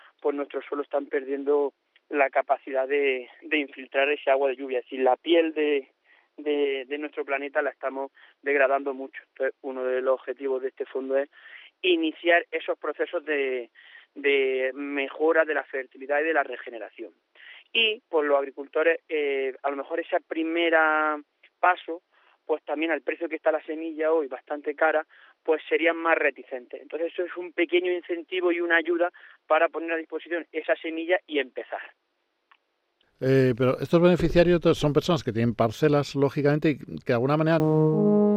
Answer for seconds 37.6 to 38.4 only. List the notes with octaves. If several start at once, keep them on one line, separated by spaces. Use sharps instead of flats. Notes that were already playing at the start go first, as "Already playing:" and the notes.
Already playing: D#3
G#3